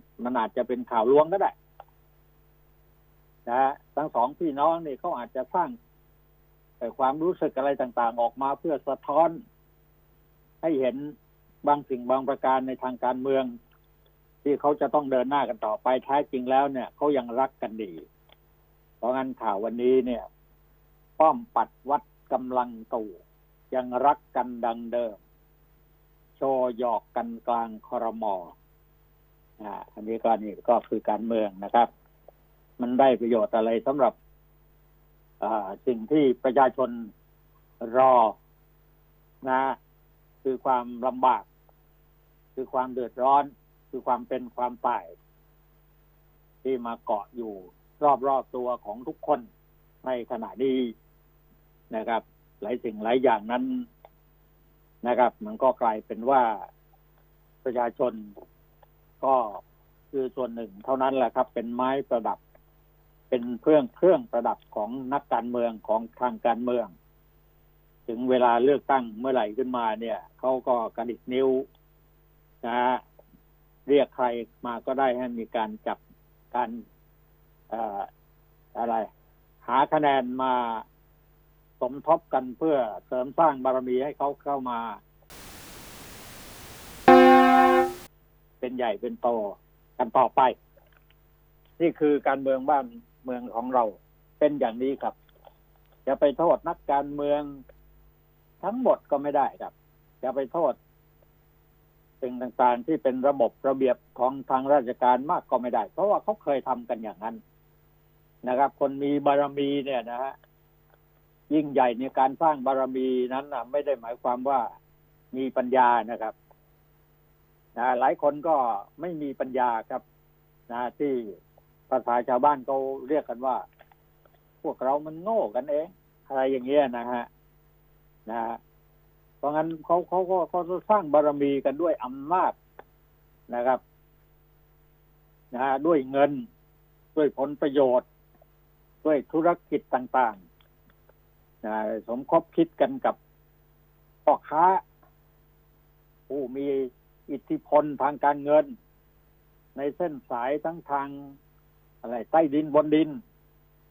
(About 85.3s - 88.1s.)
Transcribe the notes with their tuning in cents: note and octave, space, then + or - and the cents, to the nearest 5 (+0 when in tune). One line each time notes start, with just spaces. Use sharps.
C4 -25 F4 +45 G5 +20